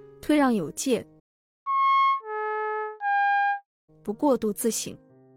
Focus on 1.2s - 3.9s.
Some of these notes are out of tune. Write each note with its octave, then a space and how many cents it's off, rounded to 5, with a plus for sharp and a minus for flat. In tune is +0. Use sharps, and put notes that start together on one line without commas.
C#6 -35
A4 -45
G5 +45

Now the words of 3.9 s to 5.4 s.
不过度自省。